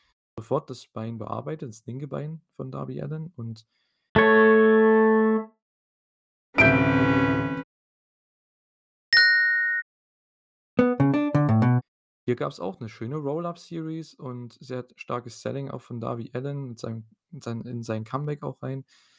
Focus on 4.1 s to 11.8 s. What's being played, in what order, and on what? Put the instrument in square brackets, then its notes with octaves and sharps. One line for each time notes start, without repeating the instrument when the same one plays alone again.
[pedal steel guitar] A3 C#5
[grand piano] D1 E5 G6 [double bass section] C3 E3 [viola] C#4 B4 [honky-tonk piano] D7
[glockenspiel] F#6 A#6
[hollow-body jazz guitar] B3
C#3
D4
D3
A2
B2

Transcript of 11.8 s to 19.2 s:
hier gab's auch 'ne schöne Roll-Up-Series und sehr starkes Selling auch von Darby Allin mit seinem in sein in sein Comeback auch rein.